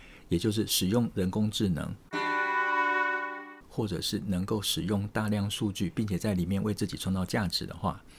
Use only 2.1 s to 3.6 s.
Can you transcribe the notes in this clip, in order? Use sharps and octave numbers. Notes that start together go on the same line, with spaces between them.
G3 D4 F#4 B5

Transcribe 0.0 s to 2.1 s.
也就是使用人工智能，